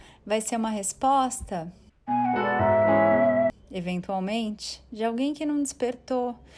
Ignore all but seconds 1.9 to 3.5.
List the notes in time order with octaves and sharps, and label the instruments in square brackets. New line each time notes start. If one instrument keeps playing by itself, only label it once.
[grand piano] B2 [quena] G#5
[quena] F#5
[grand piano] G#3 B3 F#4 A4
[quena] D5
[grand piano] G#2 [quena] E5
[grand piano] E3 G#3 C#4 G#4
B2